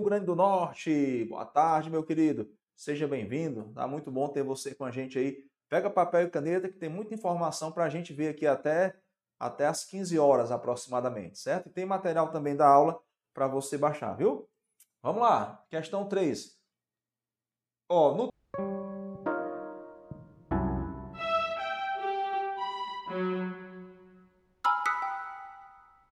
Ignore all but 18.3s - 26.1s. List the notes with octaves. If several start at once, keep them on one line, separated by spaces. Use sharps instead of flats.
G3 C#5
D#4 F4 A#4 C#5 D#5
C2 F#2 E4 F#5 G#5 A5
E5
G5
G4
B5
F#3
G#5 A#5 B5 E6 F6
D#6 E6 F#6 B6 C#7
G5